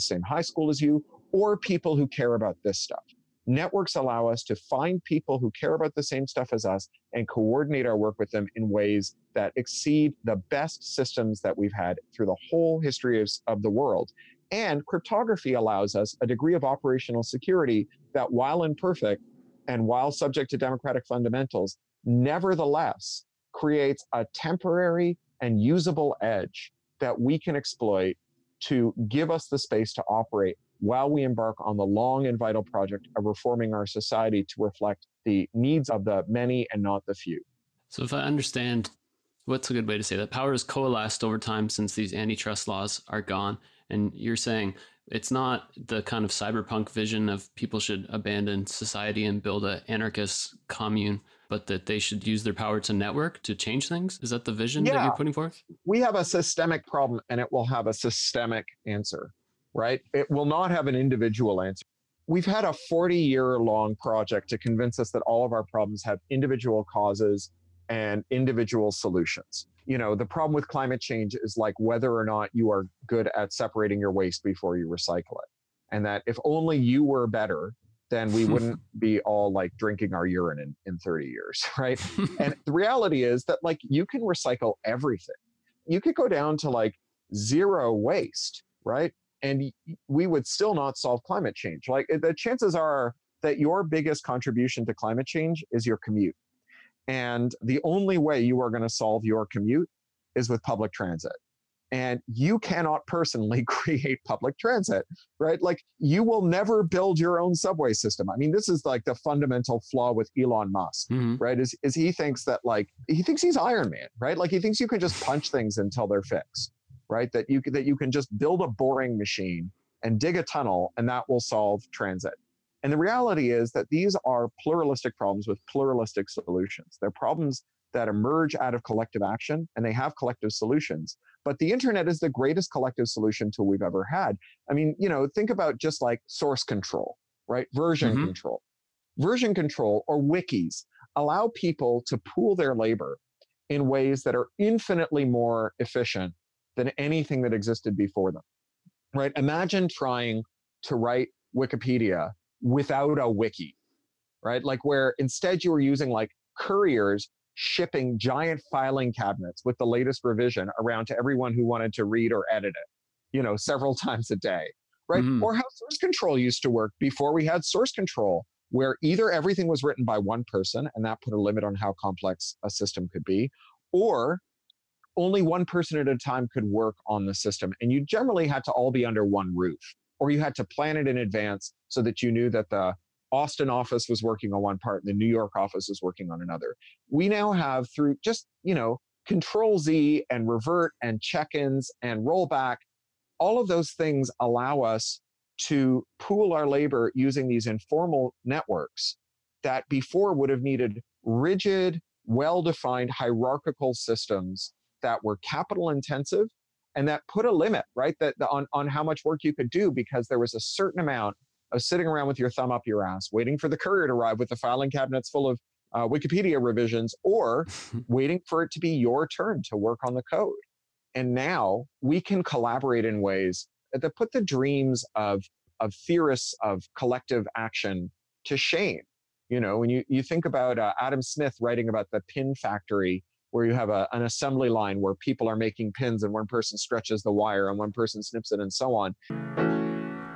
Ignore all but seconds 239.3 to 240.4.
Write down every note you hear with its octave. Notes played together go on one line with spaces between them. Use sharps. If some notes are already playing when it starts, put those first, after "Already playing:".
Already playing: C#3 E3 A3
E3 A3 C#4 F#4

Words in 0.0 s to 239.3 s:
same high school as you, or people who care about this stuff. Networks allow us to find people who care about the same stuff as us and coordinate our work with them in ways that exceed the best systems that we've had through the whole history of, of the world. And cryptography allows us a degree of operational security that, while imperfect and while subject to democratic fundamentals, nevertheless creates a temporary and usable edge that we can exploit to give us the space to operate while we embark on the long and vital project of reforming our society to reflect the needs of the many and not the few. So, if I understand, what's a good way to say that? Power has coalesced over time since these antitrust laws are gone. And you're saying it's not the kind of cyberpunk vision of people should abandon society and build an anarchist commune, but that they should use their power to network to change things? Is that the vision yeah. that you're putting forth? We have a systemic problem and it will have a systemic answer right? It will not have an individual answer. We've had a 40 year long project to convince us that all of our problems have individual causes and individual solutions. you know, the problem with climate change is like whether or not you are good at separating your waste before you recycle it. And that if only you were better, then we wouldn't be all like drinking our urine in, in 30 years, right? and the reality is that like you can recycle everything. You could go down to like zero waste, right? And we would still not solve climate change. Like the chances are that your biggest contribution to climate change is your commute. And the only way you are going to solve your commute is with public transit. And you cannot personally create public transit, right? Like you will never build your own subway system. I mean, this is like the fundamental flaw with Elon Musk, mm-hmm. right? Is, is he thinks that like, he thinks he's Iron Man, right? Like he thinks you can just punch things until they're fixed, right? That you, that you can just build a boring machine and dig a tunnel and that will solve transit. And the reality is that these are pluralistic problems with pluralistic solutions. They're problems that emerge out of collective action and they have collective solutions. But the internet is the greatest collective solution tool we've ever had. I mean, you know, think about just like source control, right? Version mm-hmm. control. Version control or wikis allow people to pool their labor in ways that are infinitely more efficient than anything that existed before them. Right? Imagine trying to write Wikipedia without a wiki, right? Like where instead you were using like couriers shipping giant filing cabinets with the latest revision around to everyone who wanted to read or edit it, you know, several times a day, right? Mm-hmm. Or how source control used to work before we had source control, where either everything was written by one person and that put a limit on how complex a system could be, or only one person at a time could work on the system. And you generally had to all be under one roof or you had to plan it in advance so that you knew that the Austin office was working on one part and the New York office was working on another. We now have through just, you know, control Z and revert and check-ins and rollback, all of those things allow us to pool our labor using these informal networks that before would have needed rigid, well-defined hierarchical systems that were capital intensive and that put a limit, right? That, on on how much work you could do because there was a certain amount of sitting around with your thumb up your ass, waiting for the courier to arrive with the filing cabinets full of uh, Wikipedia revisions, or waiting for it to be your turn to work on the code. And now we can collaborate in ways that put the dreams of of theorists of collective action to shame. You know, when you, you think about uh, Adam Smith writing about the pin factory where you have a, an assembly line where people are making pins and one person stretches the wire and one person snips it and so on.